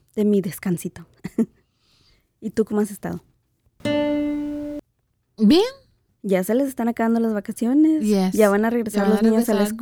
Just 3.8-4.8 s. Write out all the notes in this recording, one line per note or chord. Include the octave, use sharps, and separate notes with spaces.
D4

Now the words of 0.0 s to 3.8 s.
de mi descansito. ¿Y tú cómo has estado?